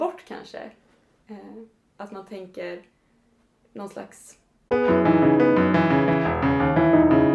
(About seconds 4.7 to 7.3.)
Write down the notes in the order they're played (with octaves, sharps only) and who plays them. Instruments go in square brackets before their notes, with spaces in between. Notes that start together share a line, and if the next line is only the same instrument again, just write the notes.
[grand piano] B3 [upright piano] G#4 B4
[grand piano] F#2 [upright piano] E4
[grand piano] E3 [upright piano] D#4
[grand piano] C#3 [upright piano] D#4
[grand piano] B3
F#2
E3
C#3
E3
E1
C#3
D#2
[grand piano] E3 [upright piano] E4
[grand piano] E1 [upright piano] D#4
[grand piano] C#3 [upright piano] E4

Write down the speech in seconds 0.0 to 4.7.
bort kanske. Eh, att man tänker någon slags